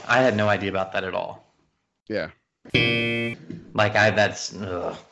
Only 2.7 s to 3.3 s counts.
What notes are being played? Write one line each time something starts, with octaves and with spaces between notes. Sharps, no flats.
A#2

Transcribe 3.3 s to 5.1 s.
Like I, that's ugh.